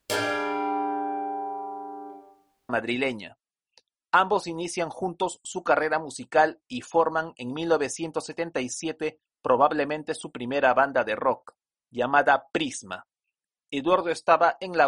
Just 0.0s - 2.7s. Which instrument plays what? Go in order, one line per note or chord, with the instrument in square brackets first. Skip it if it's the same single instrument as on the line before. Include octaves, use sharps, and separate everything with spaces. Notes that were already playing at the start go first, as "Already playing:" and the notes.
[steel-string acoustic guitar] G3 D4 G#4 F5 G5